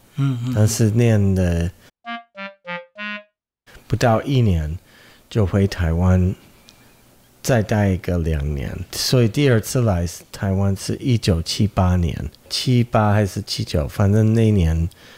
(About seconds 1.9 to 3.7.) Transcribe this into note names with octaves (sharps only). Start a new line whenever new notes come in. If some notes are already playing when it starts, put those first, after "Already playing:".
A#3
G3
F3
G#3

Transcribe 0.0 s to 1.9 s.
嗯嗯，但是念了